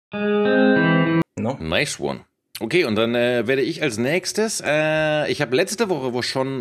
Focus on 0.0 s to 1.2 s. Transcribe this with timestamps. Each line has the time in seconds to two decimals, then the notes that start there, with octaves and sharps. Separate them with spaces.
0.13 G#3
0.45 C4
0.76 E3
1.07 E3